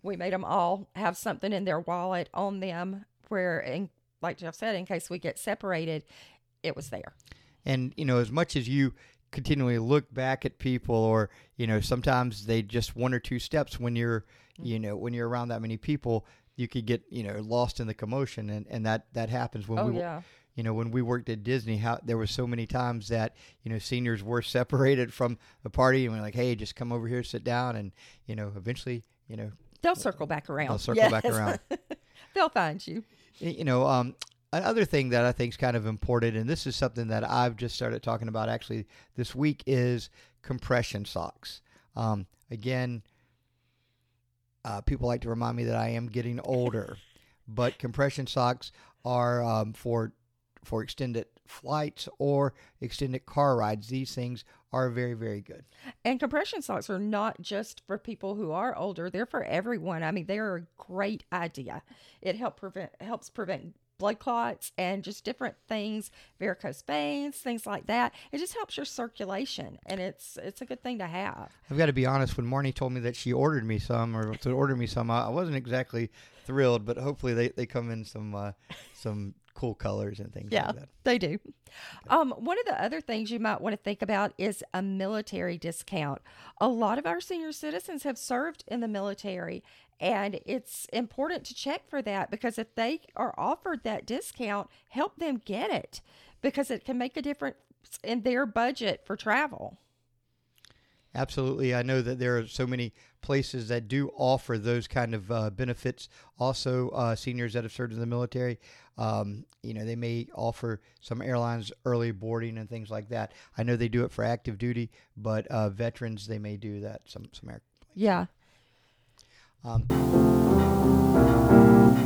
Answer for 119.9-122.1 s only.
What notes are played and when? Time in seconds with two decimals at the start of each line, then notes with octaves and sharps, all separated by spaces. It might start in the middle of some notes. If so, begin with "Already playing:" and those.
Already playing: D2 C3 F3 A3
120.13 D2 C3 F3 A3
120.46 E2 C3 G3
120.80 E2 C3 G3
121.14 C2 A#2 G3 A#3 E4
121.49 C2 A#2 G3 A#3 E4
121.84 C3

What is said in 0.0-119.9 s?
We made them all have something in their wallet on them where, in, like Jeff said, in case we get separated, it was there. And you know, as much as you continually look back at people, or you know, sometimes they just one or two steps when you're, you know, when you're around that many people, you could get you know lost in the commotion, and and that that happens when Oh, we. yeah. You know, when we worked at Disney, how there were so many times that you know seniors were separated from the party, and we're like, "Hey, just come over here, sit down," and you know, eventually, you know, They'll circle back around. they'll circle back around. They'll find you. you know, um, another thing that I think is kind of important, and this is something that I've just started talking about actually this week, is compression socks. Um, again, uh, people like to remind me that I am getting older, but compression socks are um, for for extended flights or extended car rides. These things are very, very good. And compression socks are not just for people who are older; they're for everyone. I mean, they are a great idea. It help prevent helps prevent blood clots and just different things, varicose veins, things like that. It just helps your circulation, and it's it's a good thing to have. I've got to be honest. When Marnie told me that she ordered me some, or to order me some, I wasn't exactly thrilled. But hopefully, they, they come in some uh, some cool colors and things Yeah, like that. they do. Um, one of the other things you might want to think about is a military discount. A lot of our senior citizens have served in the military, and it's important to check for that because if they are offered that discount, help them get it because it can make a difference in their budget for travel. Absolutely, I know that there are so many places that do offer those kind of uh, benefits. Also, uh, seniors that have served in the military, um, you know, they may offer some airlines early boarding and things like that. I know they do it for active duty, but uh, veterans they may do that. Some some air, Yeah. Um,